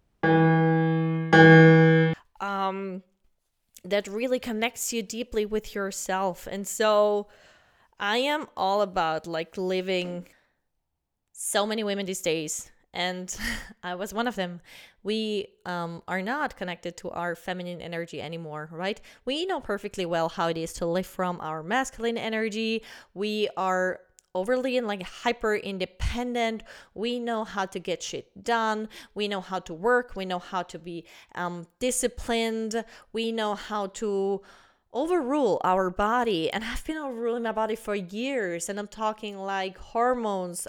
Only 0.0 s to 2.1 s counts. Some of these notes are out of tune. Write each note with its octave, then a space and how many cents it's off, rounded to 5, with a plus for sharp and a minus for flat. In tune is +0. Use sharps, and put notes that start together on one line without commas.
E3 -30
E3 -35